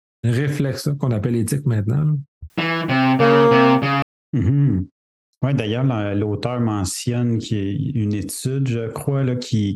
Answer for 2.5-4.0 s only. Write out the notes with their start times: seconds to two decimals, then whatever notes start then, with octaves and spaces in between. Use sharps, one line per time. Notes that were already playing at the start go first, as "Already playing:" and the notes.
2.58 E3
2.89 C3
3.20 C#3 A#3
3.52 C3
3.82 C#3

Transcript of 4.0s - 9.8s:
Mm-hmm. Oui, d'ailleurs, l'auteur mentionne qu'il y a une étude, je crois, qui,